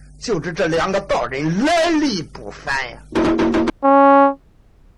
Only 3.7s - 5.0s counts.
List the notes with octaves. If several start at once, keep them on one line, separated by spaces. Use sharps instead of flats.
C#4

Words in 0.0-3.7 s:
就知这两个道人来历不凡呀！